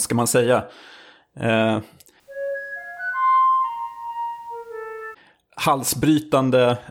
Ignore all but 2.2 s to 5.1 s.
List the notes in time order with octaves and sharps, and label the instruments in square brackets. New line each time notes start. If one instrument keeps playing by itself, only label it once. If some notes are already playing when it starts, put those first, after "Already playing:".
[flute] C#5
G#6
F5
F#6
C6
A#5
A#5
A#5
A#4
A4